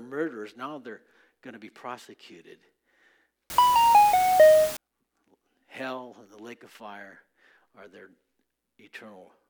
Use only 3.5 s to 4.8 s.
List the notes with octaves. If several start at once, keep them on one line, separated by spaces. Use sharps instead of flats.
B5
A#5
G#5
F#5
D#5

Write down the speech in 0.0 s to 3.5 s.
murderers. Now they're going to be prosecuted.